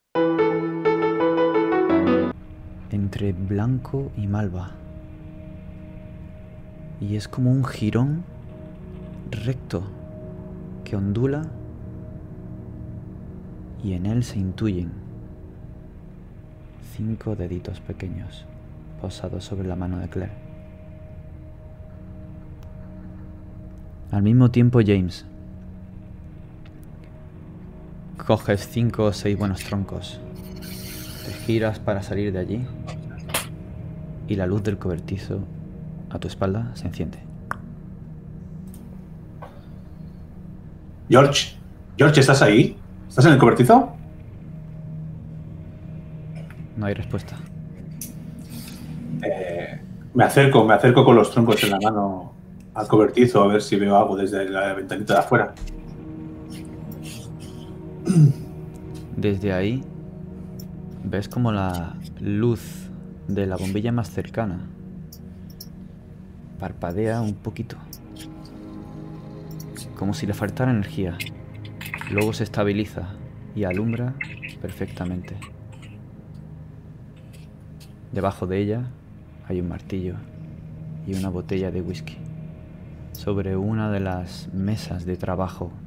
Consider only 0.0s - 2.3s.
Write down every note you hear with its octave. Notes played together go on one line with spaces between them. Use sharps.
E3 B4
A4
E3
E3 A4
A4
E3 B4
B4
E3 A4
F#4
F#2 E4
B3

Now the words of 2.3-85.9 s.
entre blanco y malva. Y es como un jirón recto que ondula y en él se intuyen cinco deditos pequeños posados sobre la mano de Claire. Al mismo tiempo, James, coges cinco o seis buenos troncos, te giras para salir de allí y la luz del cobertizo a tu espalda se enciende. George, George, ¿estás ahí? ¿Estás en el cobertizo? No hay respuesta. Eh, me acerco, me acerco con los troncos en la mano al cobertizo a ver si veo algo desde la ventanita de afuera. Desde ahí ves como la luz de la bombilla más cercana parpadea un poquito. Como si le faltara energía. Luego se estabiliza y alumbra perfectamente. Debajo de ella hay un martillo y una botella de whisky. Sobre una de las mesas de trabajo